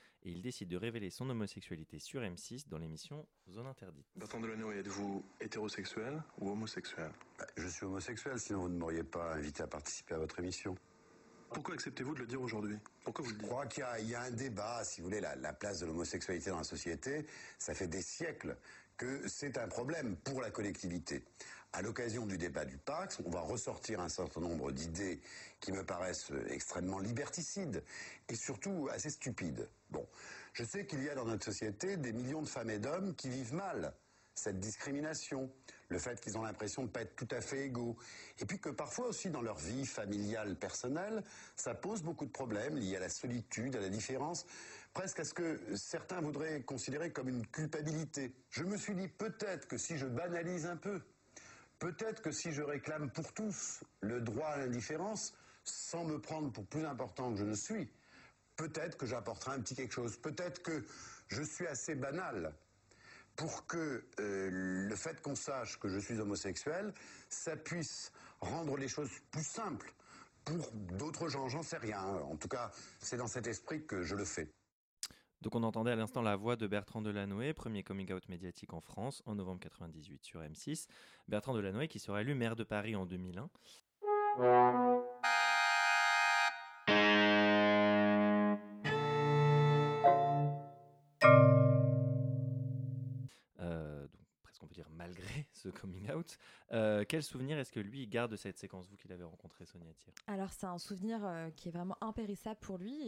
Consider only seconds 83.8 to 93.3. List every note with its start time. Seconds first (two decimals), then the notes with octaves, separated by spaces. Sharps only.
84.03 G#4
84.37 B2
84.72 B3
85.24 F5 G5 G#5 A#5 D#6 F#6
86.89 G#3 D#4
88.84 A#2 D3 A4
90.04 F#4 C#5 F5
91.21 A#2 C#3 C4 D5 D#5 A#6